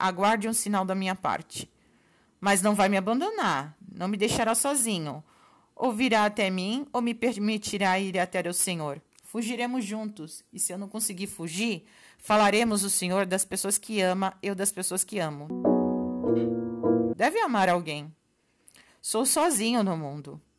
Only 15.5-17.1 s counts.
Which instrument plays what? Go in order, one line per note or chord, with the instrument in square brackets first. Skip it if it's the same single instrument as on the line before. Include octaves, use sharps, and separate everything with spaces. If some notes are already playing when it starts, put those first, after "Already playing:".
Already playing: [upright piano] F#3 B3
F#3 B3 D#4 G#4 C#5
A#2 A#3 E4 B4
A#2 A#3 E4 B4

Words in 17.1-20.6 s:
Deve amar alguém. Sou sozinho no mundo,